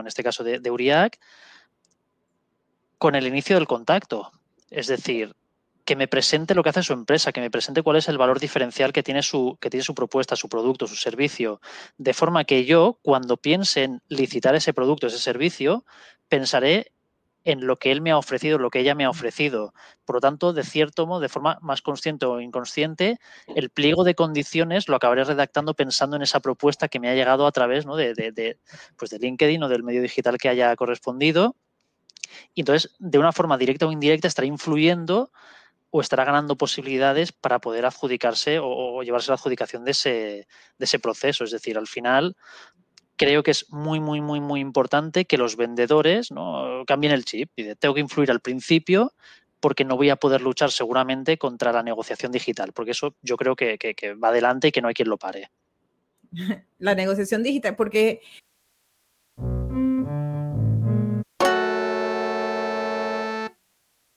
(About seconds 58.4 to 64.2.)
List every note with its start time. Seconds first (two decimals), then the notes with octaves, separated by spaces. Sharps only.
59.39 B1
59.73 C4
60.06 D3
60.51 A1
60.84 A#2 G#3
61.40 F#2 F#3 A3 F4 F#4 C#5